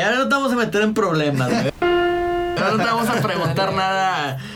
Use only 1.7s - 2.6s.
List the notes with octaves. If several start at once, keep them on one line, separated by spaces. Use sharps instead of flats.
F4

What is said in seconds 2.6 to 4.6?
Ahora no te vamos a preguntar nada,